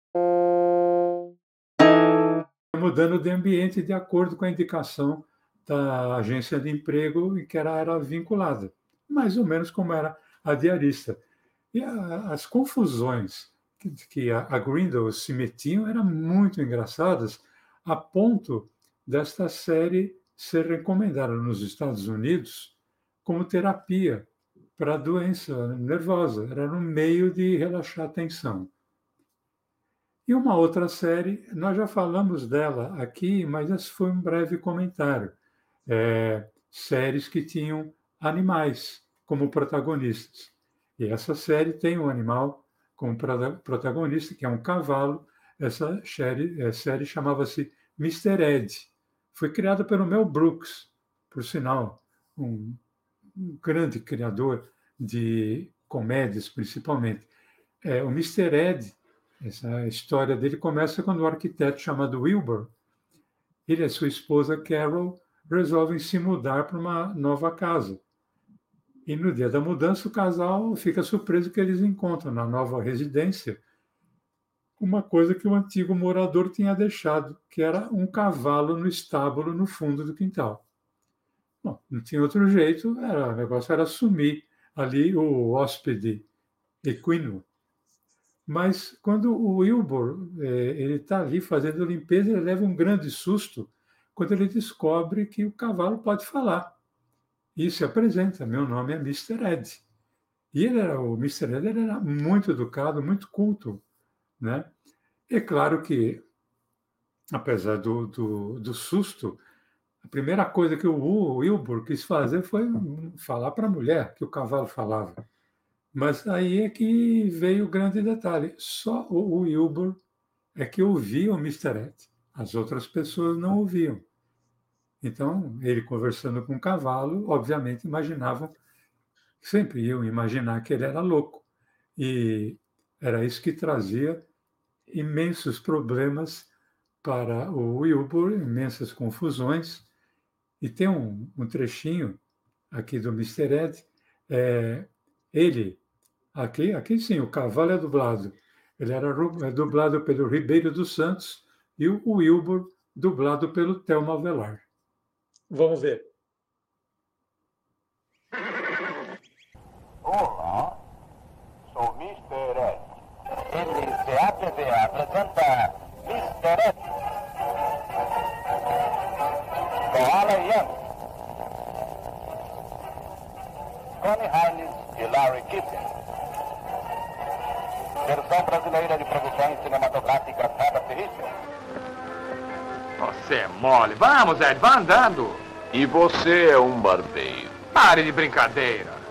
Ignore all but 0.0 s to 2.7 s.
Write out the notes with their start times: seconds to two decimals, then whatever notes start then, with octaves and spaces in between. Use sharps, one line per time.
0.15 F3
1.79 E3 D#4 A4 G#5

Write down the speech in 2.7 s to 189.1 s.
mudando de ambiente de acordo com a indicação da agência de emprego em que ela era vinculada, mais ou menos como era a diarista. E a, as confusões que, que a, a Grindel se metiam eram muito engraçadas, a ponto desta série ser recomendada nos Estados Unidos como terapia para doença nervosa, era no meio de relaxar a tensão. E uma outra série, nós já falamos dela aqui, mas esse foi um breve comentário. É, séries que tinham animais como protagonistas. E essa série tem um animal como protagonista, que é um cavalo. Essa série, série chamava-se Mr. Ed. Foi criada pelo Mel Brooks, por sinal, um um grande criador de comédias, principalmente. É, o Mr. Ed, essa história dele começa quando um arquiteto chamado Wilbur ele e sua esposa Carol resolvem se mudar para uma nova casa. E no dia da mudança, o casal fica surpreso que eles encontram na nova residência uma coisa que o antigo morador tinha deixado, que era um cavalo no estábulo no fundo do quintal. Bom, não tinha outro jeito, era, o negócio era assumir ali o hóspede equino. Mas quando o Wilbur é, ele está ali fazendo limpeza, ele leva um grande susto quando ele descobre que o cavalo pode falar. E se apresenta, meu nome é Mr. Ed. E ele era, o Mr. Ed ele era muito educado, muito culto. Né? É claro que, apesar do, do, do susto, a primeira coisa que o Wilbur quis fazer foi falar para a mulher que o cavalo falava. Mas aí é que veio o grande detalhe. Só o Wilbur é que ouvia o Mr. Ed. As outras pessoas não ouviam. Então, ele conversando com o cavalo, obviamente imaginavam, sempre iam imaginar que ele era louco. E era isso que trazia imensos problemas para o Wilbur, imensas confusões, e tem um, um trechinho aqui do Mr. Ed, é, ele, aqui, aqui sim, o cavalo é dublado. Ele era é dublado pelo Ribeiro dos Santos e o Wilbur dublado pelo Thelma Avelar. Vamos ver. Olá, sou Mr. Ed. NCATV apresenta Mr. Ed. Koala Young, Connie Hines e Larry Kiffin. Versão brasileira de produções cinematográficas Rada Ferrícia. Você é mole. Vamos, Ed, vá andando. E você é um barbeiro. Pare de brincadeira.